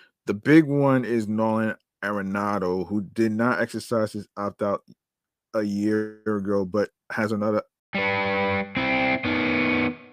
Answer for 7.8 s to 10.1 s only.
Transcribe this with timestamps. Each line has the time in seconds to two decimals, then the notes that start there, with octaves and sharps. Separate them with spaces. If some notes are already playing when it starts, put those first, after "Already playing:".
7.95 G3 B4
8.77 C4 E4
9.25 D#3 B3